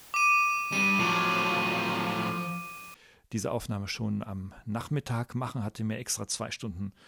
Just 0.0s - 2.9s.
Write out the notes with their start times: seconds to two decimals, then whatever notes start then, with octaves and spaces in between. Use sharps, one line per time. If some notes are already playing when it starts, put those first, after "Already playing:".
0.14 D6 D#7
0.73 G3 D4 D#7
1.00 A2 F3 F#3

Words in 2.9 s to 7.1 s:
diese Aufnahme schon am Nachmittag machen, hatte mir extra zwei Stunden